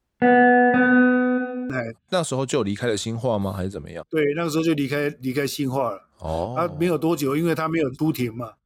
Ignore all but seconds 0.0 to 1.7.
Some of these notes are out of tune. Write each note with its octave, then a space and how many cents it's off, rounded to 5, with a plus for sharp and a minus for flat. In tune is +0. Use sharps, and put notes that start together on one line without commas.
B3 -5
B3 +25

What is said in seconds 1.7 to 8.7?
哎，那时候就离开了新化吗？还是怎么样？对，那个时候就离开离开新化了。哦，他没有多久，因为他没有出庭嘛。